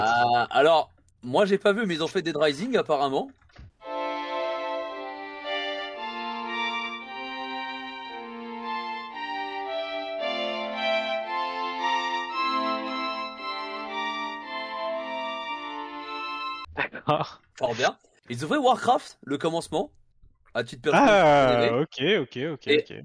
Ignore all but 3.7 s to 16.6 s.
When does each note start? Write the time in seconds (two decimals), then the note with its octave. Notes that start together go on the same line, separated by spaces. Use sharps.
3.84 D4 F4 A4 C5 E5
4.91 D4 G4
5.43 D5 F5
5.96 A#3 F4 A4 F5 A5
6.49 A#5 D6
7.02 C4 G4 G5 A#5
8.08 A#3 F4 A4
8.61 A5 C6
9.14 D4 G4 G5 A#5
9.67 E5 G5
10.19 A3 C4 F4 D5 F5
10.73 E5 G5
11.26 C4 F4 A4 A5 C6
11.78 A#5 D6
12.31 A3 C4 E4 C6 E6
12.85 C6 E6
13.37 A3 D4 G4 C6 E6
13.90 A#5 D6
14.43 A3 C4 E4 A5 C6
14.96 A#5 D6
15.49 D4 F4 A4
16.02 C6 E6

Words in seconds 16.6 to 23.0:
Ah, Fort bien. Ils ont fait Warcraft, le commencement. À titre personnel. Ah, ok, ok, ok, Et- ok.